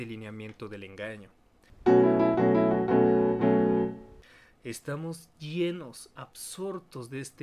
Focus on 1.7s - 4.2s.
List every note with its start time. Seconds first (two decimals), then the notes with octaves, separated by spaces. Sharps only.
1.86 B2 F#3 A3 C#4 F#4
2.03 E4
2.19 E4
2.37 B2 F#3 A3 C#4 F#4
2.54 E4
2.71 F#4
2.88 B2 F#3 A3 C#4 F#4
3.39 B2 F#3 A3 C#4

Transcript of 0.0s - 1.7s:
lineamiento del engaño.